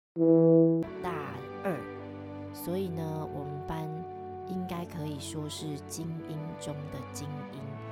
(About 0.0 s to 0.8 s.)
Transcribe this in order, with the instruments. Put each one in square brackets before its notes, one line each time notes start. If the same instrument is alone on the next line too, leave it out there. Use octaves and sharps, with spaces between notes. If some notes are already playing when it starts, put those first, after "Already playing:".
[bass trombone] E3